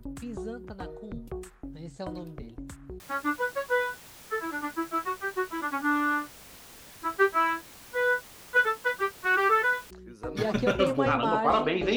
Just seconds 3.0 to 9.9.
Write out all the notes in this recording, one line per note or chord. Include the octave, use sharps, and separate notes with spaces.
C#4
D4
B4
C#5
B4
A4
E4
D4
D4
E4
E4
F#4
G4
F#4
E4
D4
C#4
D4
E4
G4
E4
B4
B4
A4
B4
G4
F#4
G4
A4
B4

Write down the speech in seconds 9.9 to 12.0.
E aqui eu tenho uma Caramba, imagem parabéns, dele.